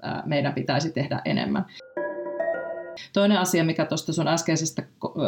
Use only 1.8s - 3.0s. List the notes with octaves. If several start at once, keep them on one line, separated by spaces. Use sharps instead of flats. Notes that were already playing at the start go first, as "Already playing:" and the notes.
Already playing: C5
F4 D5
F4
E5
C5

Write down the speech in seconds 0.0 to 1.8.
meidän pitäisi tehdä enemmän.